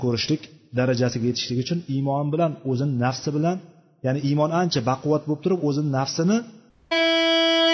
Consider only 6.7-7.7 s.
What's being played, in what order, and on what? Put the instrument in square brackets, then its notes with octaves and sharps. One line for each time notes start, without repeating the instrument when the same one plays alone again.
[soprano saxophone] E4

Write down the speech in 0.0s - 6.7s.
ko'rishlik darajasiga yetishlik uchun iymon bilan o'zini nafsi bilan ya'ni iymon ancha baquvvat bo'lib turib o'zini nafsini